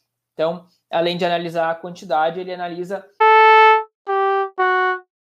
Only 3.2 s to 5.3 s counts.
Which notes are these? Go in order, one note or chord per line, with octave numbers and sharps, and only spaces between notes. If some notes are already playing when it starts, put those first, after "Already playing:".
Already playing: A4
G4
F#4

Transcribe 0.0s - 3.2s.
Então, além de analisar a quantidade, ele analisa